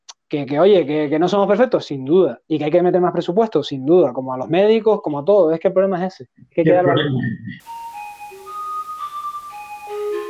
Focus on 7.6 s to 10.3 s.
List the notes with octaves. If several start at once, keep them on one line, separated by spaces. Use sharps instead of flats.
A#5
G#5
G4
D#6
D6
G#5
G#4
F4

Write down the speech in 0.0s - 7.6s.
que, oye, que, no somos perfectos, sin duda, y que hay que meter más presupuesto, sin duda, como a los médicos, como a todos, es que el problema es ese. Es que, hay que, darle,